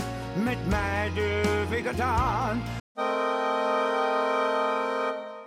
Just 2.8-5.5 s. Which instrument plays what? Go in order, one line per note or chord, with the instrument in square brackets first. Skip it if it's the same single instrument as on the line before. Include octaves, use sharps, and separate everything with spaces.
[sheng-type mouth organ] A3 C4 A#4 D#5 G5 D#6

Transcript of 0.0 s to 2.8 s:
met mij durf ik het aan.